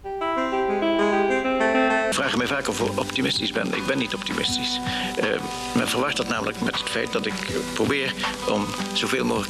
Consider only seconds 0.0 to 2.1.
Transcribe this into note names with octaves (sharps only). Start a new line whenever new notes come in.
G4
E4
C4
G4
G#3
E4
G#3
G4
C4
C4
A3
C4
A3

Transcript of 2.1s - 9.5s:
vragen mij vaak of ik optimistisch ben. Ik ben niet optimistisch. Uh, men verwacht dat namelijk met het feit dat ik probeer om zoveel mogelijk